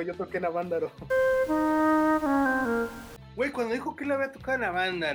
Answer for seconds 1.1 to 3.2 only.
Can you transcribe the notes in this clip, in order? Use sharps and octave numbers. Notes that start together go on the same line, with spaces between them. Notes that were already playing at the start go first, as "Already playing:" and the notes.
Already playing: C5
D#4
D#4
C#4
C4
A#3